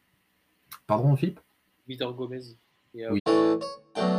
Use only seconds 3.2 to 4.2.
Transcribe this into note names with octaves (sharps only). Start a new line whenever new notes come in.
A2 E3 A3 D4 C#5
C#5
B2 F#3 A3 D4 G5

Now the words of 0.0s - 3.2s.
Pardon, Philippe? Victor Gomez, il y a Oui.